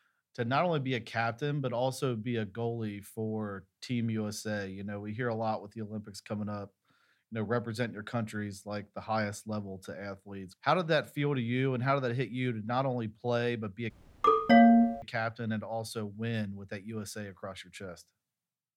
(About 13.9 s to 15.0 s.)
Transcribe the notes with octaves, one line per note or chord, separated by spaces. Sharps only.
A4 D6
A#3 C#5 F5